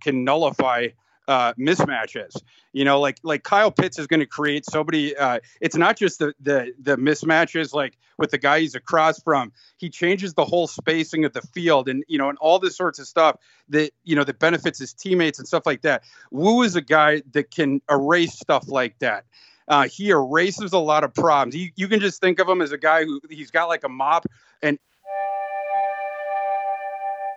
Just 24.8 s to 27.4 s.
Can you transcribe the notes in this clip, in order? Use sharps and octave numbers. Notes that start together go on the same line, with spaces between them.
D5 G5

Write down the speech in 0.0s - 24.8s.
can nullify uh, mismatches. You know, like like Kyle Pitts is going to create so many. Uh, it's not just the the the mismatches like with the guy he's across from. He changes the whole spacing of the field, and you know, and all this sorts of stuff that you know that benefits his teammates and stuff like that. Wu is a guy that can erase stuff like that. Uh, he erases a lot of problems. You, you can just think of him as a guy who he's got like a mop, and